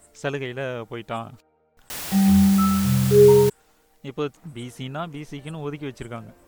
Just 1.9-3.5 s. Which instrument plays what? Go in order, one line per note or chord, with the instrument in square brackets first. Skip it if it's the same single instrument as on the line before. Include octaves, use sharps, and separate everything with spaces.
[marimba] G3
F2
E6
C3
G#4
A#5